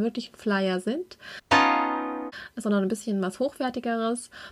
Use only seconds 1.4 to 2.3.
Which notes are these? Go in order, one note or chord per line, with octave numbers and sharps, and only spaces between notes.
B3 C#4 D#4 F4 A5